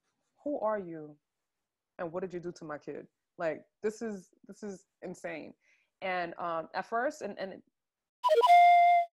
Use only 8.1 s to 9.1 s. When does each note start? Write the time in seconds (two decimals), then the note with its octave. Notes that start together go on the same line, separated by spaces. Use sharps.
8.24 B5
8.30 D#5
8.36 A#4
8.42 B5
8.48 F5